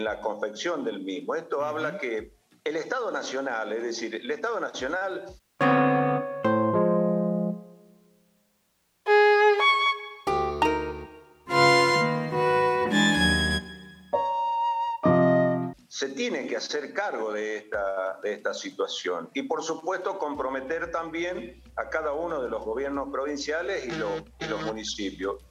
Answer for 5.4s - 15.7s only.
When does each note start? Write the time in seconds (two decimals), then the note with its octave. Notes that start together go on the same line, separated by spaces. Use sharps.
5.61 D3 B3 C4 C#5
6.44 A2 C5
6.73 F3 G#3
9.08 G#4
9.62 C#6
10.27 D2 G4
10.62 D#4 A#4 A#5
11.48 C#3 F4 B4 F5 C6 F6
11.94 D#3 A#3
12.33 F#4 B4
12.88 E3 G#3 D4 G#5 A6
13.18 D#2 F#3 G#6
14.13 C#5 A#5
15.03 C3 F3 D#5 D6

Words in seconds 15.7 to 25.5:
se tiene que hacer cargo de esta, de esta situación y por supuesto comprometer también a cada uno de los gobiernos provinciales y los, los municipios.